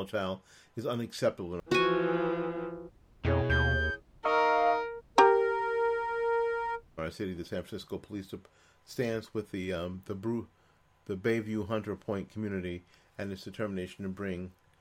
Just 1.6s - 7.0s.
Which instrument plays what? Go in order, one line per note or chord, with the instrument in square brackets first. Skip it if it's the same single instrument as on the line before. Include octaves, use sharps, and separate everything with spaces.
[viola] E3 F3 [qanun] F#4 G#5
[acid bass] F2 [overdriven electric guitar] B2 [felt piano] E4 G#4 C#5
[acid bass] D#2 [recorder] G6
[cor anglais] D#4 [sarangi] A#4 [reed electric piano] D#5 C#6 E6 [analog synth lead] F5
[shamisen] G4 A#5 [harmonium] A#4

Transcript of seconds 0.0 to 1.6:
child is unacceptable in